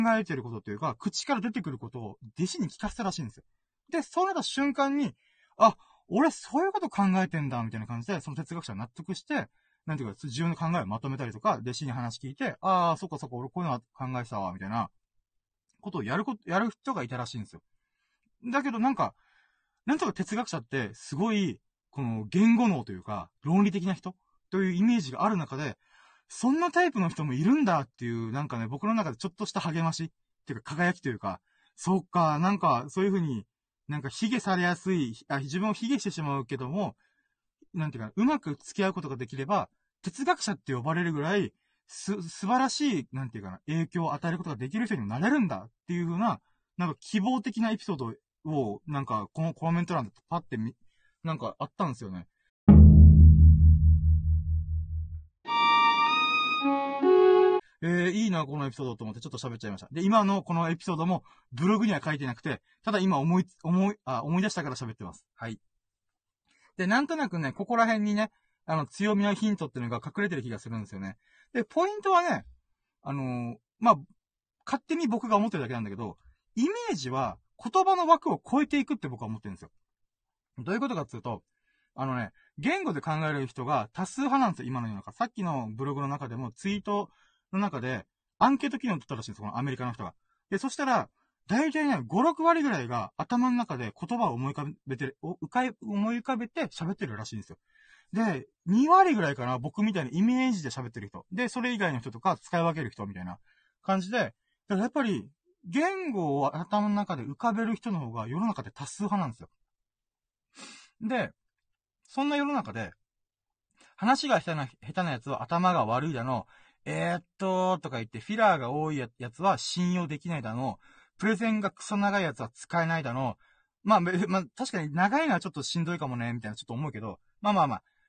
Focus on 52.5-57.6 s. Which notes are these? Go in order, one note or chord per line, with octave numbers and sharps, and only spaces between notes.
E1 D#2 G#3
A#5 D6
D#6
C#4
F#4 G#4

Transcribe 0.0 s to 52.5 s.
えてることというか、口から出てくることを弟子に聞かせたらしいんですよ。で、そうなった瞬間に、あ、俺そういうこと考えてんだ、みたいな感じで、その哲学者は納得して、なんていうか、自分の考えをまとめたりとか、弟子に話聞いて、ああ、そっかそっか、俺こういうのは考えてたわ、みたいな、ことをやること、やる人がいたらしいんですよ。だけどなんか、なんとか哲学者って、すごい、この言語能というか、論理的な人というイメージがある中で、そんなタイプの人もいるんだっていう、なんかね、僕の中でちょっとした励ましっていうか輝きというか、そっか、なんか、そういうふうに、なんか、卑下されやすいあ、自分を卑下してしまうけども、なんていうか、うまく付き合うことができれば、哲学者って呼ばれるぐらい、す、素晴らしい、なんていうかな、影響を与えることができる人にもなれるんだっていうふうな、なんか希望的なエピソードを、なんか、このコメント欄でパってみ、なんかあったんですよね。